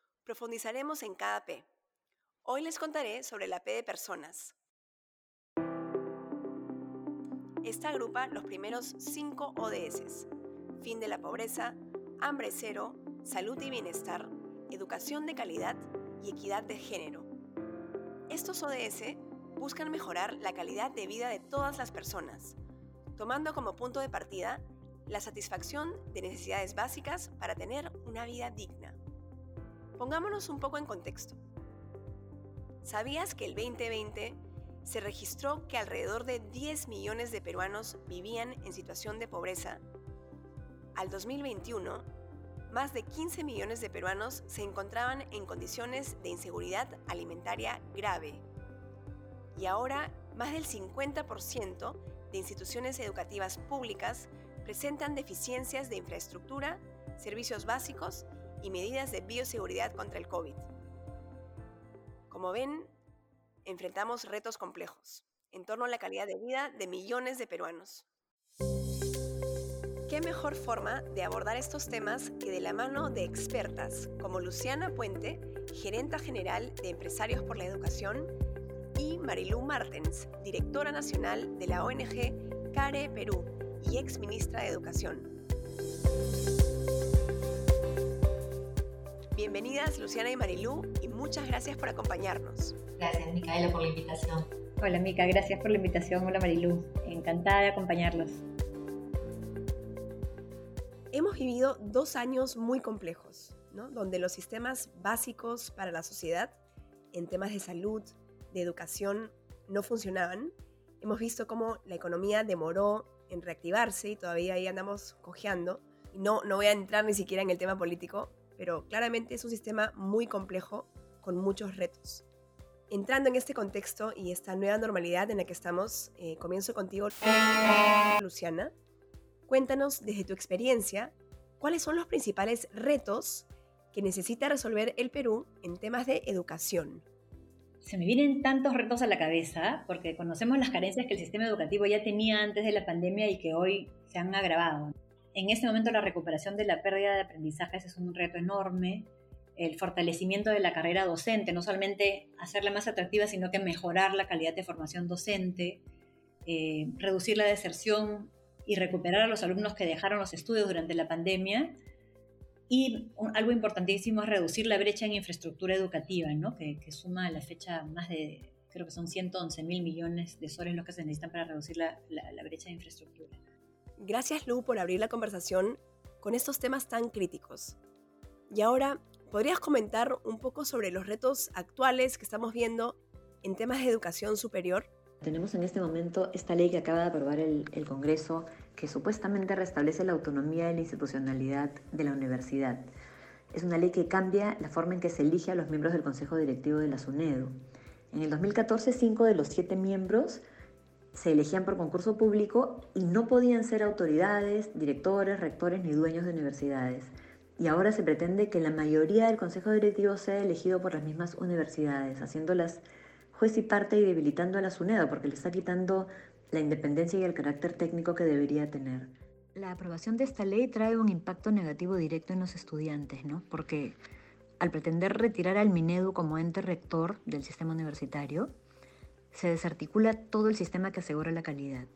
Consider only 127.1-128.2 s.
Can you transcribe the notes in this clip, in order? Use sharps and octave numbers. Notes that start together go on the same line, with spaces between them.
A3 F6
G#3